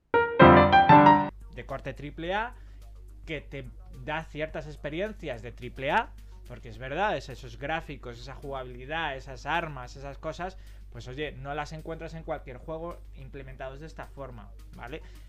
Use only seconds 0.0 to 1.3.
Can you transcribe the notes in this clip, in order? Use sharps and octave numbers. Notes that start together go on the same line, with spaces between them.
A#4
F2 D3 G3 C4 F4 C5
D5
G5
D3 G3 D4 A5
A#5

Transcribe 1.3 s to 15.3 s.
de corte AAA que te da ciertas experiencias de AAA. Porque es verdad, esos gráficos, esa jugabilidad, esas armas, esas cosas, pues oye, no las encuentras en cualquier juego implementados de esta forma, ¿vale?